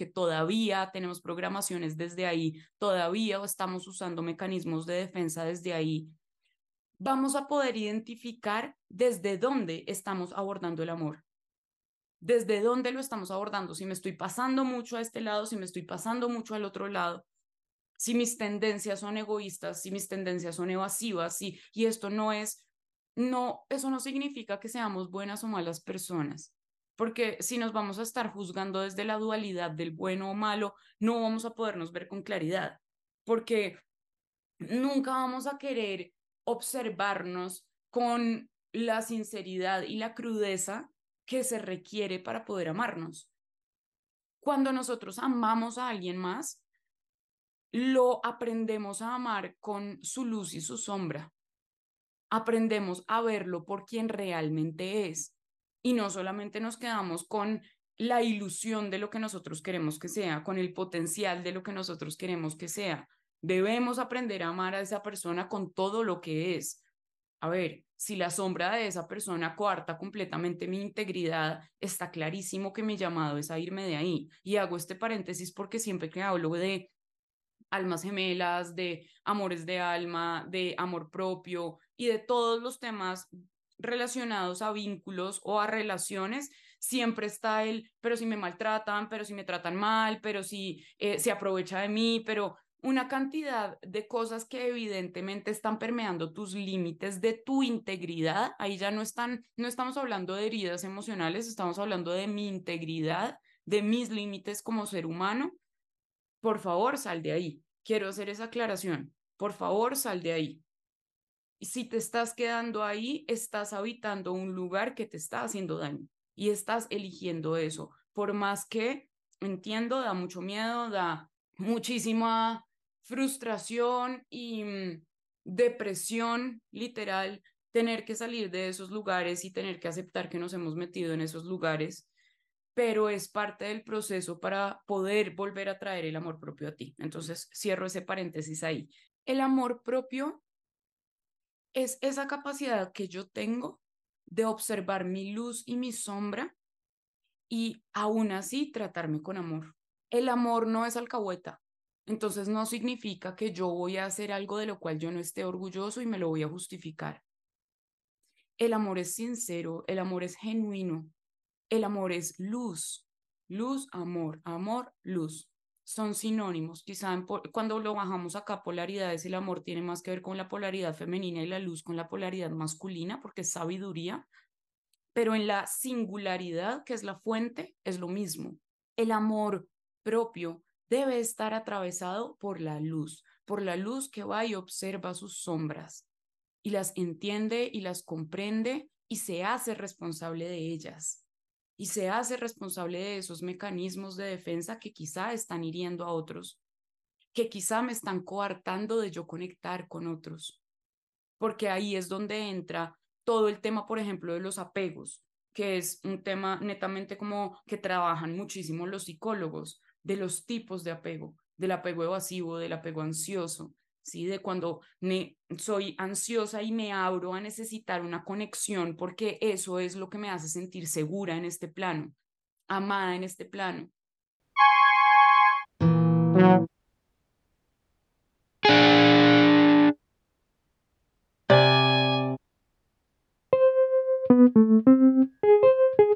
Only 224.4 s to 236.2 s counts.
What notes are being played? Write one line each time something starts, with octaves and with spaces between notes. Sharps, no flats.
G#5 C6 C#6
A#2 E3
F#3
D4 G#4
C3 D5 G#5
C5
B3
A3
C4
G#4
C5
G#4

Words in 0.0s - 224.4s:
todavía tenemos programaciones desde ahí, todavía estamos usando mecanismos de defensa desde ahí, vamos a poder identificar desde dónde estamos abordando el amor desde dónde lo estamos abordando, si me estoy pasando mucho a este lado, si me estoy pasando mucho al otro lado, si mis tendencias son egoístas, si mis tendencias son evasivas, y esto no es, no, eso no significa que seamos buenas o malas personas, porque si nos vamos a estar juzgando desde la dualidad del bueno o malo, no vamos a podernos ver con claridad, porque nunca vamos a querer observarnos con la sinceridad y la crudeza que se requiere para poder amarnos. Cuando nosotros amamos a alguien más, lo aprendemos a amar con su luz y su sombra. Aprendemos a verlo por quien realmente es. Y no solamente nos quedamos con la ilusión de lo que nosotros queremos que sea, con el potencial de lo que nosotros queremos que sea. Debemos aprender a amar a esa persona con todo lo que es. A ver, si la sombra de esa persona coarta completamente mi integridad, está clarísimo que mi llamado es a irme de ahí. Y hago este paréntesis porque siempre que hablo de almas gemelas, de amores de alma, de amor propio y de todos los temas relacionados a vínculos o a relaciones, siempre está el, pero si me maltratan, pero si me tratan mal, pero si eh, se aprovecha de mí, pero una cantidad de cosas que evidentemente están permeando tus límites de tu integridad. Ahí ya no están, no estamos hablando de heridas emocionales, estamos hablando de mi integridad, de mis límites como ser humano. Por favor, sal de ahí. Quiero hacer esa aclaración. Por favor, sal de ahí. Y si te estás quedando ahí, estás habitando un lugar que te está haciendo daño y estás eligiendo eso. Por más que entiendo, da mucho miedo, da muchísima frustración y mm, depresión literal, tener que salir de esos lugares y tener que aceptar que nos hemos metido en esos lugares, pero es parte del proceso para poder volver a traer el amor propio a ti. Entonces, cierro ese paréntesis ahí. El amor propio es esa capacidad que yo tengo de observar mi luz y mi sombra y aún así tratarme con amor. El amor no es alcahueta, entonces no significa que yo voy a hacer algo de lo cual yo no esté orgulloso y me lo voy a justificar. El amor es sincero, el amor es genuino, el amor es luz, luz, amor, amor, luz. Son sinónimos. Quizá cuando lo bajamos acá, polaridades, el amor tiene más que ver con la polaridad femenina y la luz con la polaridad masculina, porque es sabiduría, pero en la singularidad, que es la fuente, es lo mismo. El amor propio debe estar atravesado por la luz, por la luz que va y observa sus sombras y las entiende y las comprende y se hace responsable de ellas y se hace responsable de esos mecanismos de defensa que quizá están hiriendo a otros, que quizá me están coartando de yo conectar con otros, porque ahí es donde entra todo el tema, por ejemplo, de los apegos, que es un tema netamente como que trabajan muchísimo los psicólogos, de los tipos de apego, del apego evasivo, del apego ansioso, ¿sí? De cuando me soy ansiosa y me abro a necesitar una conexión porque eso es lo que me hace sentir segura en este plano, amada en este plano,